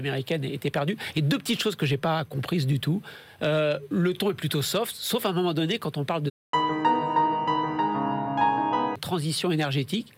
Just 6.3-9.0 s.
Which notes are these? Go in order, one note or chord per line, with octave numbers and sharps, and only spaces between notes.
D#3 B5
D#3
B3 A#5
D#3
D#3 A#5
D#3
D#3 B5
D#3
G#3 A#5
C#3
C#3
C#3
G#5
C#3 A#5
D#4
B3 B5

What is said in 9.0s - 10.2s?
transition énergétique.